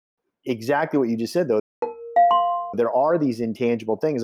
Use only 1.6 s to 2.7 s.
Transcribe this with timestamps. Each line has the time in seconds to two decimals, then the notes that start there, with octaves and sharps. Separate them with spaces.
1.82 A#4
2.16 F5
2.31 C6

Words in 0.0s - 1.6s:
Exactly what you just said, though.